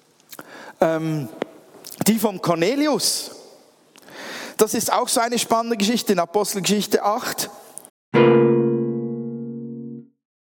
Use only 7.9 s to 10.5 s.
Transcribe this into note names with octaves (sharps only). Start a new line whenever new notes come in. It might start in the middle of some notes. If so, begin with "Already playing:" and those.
C#3 A3 A#3 F4 A#4 B4